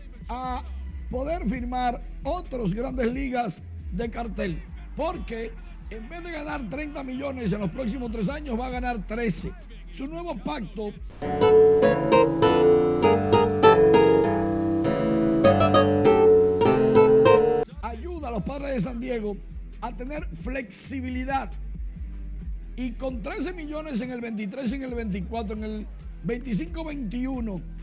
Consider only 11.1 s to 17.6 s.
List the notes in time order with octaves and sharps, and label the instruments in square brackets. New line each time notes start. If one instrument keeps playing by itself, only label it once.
[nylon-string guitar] F#2 D3
A4 B4
D2 C#3 E3 B4 C#5
A#4 C5
F2 D3 A4 B4
G2 D3 G#4 A#4
G#4 A#4
F#2 C#3 E3 G4 A4
G#4 A#4
G2 E3
D2 C#3 E3
G2 D3 C#5 D#5
D5 E5
C#5 D#5
F#2 D#3 G4 A4
A#4
D2 C3 D#3 G4 A4
A4 B4
D#2 D3 A#4 C5